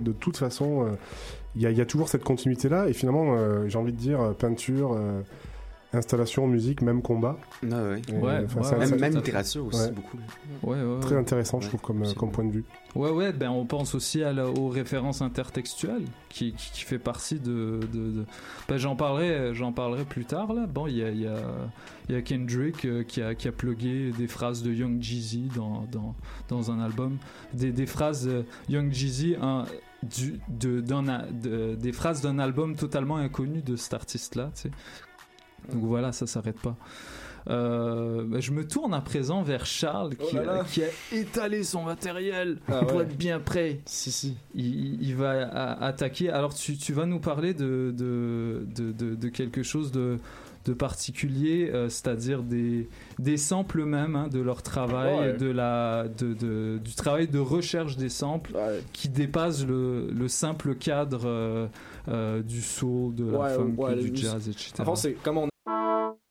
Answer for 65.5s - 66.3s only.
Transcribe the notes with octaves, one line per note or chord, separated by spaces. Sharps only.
A3 E4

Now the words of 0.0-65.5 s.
de toute façon, euh, il y, a, il y a toujours cette continuité-là. Et finalement, euh, j'ai envie de dire, euh, peinture, euh, installation, musique, même combat. Ah ouais. Et, Ouais, enfin, ouais, c'est un- ouais, c'est- Même, littérature aussi, Ouais. beaucoup. Ouais, ouais, Très ouais. intéressant, je trouve, comme, comme point de vue. Ouais, ouais, ben on pense aussi à la- aux références intertextuelles qui, qui, qui fait partie de. de, de- Ben, j'en parlerai, j'en parlerai plus tard là. Bon, il y a, il y, a, y a Kendrick euh, qui a, qui a plugué des phrases de Young Jeezy dans, dans, dans un album. Des, des phrases euh, Young Jeezy, un, du, de, d'un a- de- des phrases d'un album totalement inconnu de cet artiste-là, tu sais. Donc voilà, ça s'arrête pas. Euh, ben, je me tourne à présent vers Charles qui, Oh là là. a, qui a étalé son matériel Ah pour ouais. être bien prêt. Si, si. Il, il- il va a- attaquer. Alors tu, tu vas nous parler de, de, de, de- de quelque chose de, de particulier, euh, c'est-à-dire des, des samples même, hein, de leur travail, Ouais. de la, de, de- du travail de recherche des samples Ouais. qui dépasse le, le simple cadre euh, euh, du soul, de la Ouais, funk, ouais, du jazz, etc. En fond, c'est comme on